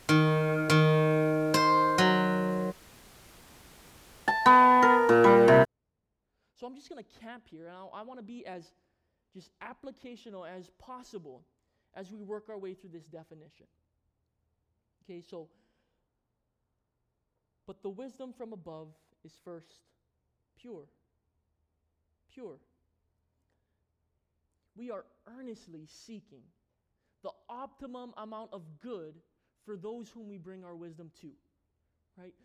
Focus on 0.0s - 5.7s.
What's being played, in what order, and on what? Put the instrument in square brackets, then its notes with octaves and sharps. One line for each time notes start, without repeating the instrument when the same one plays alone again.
[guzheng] D#3
D#3
C5
F#3
[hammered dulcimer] A5
B3
A#4
A#2
G3
C3